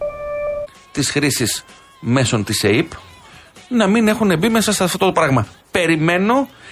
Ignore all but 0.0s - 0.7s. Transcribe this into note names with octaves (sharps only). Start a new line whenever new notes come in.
D5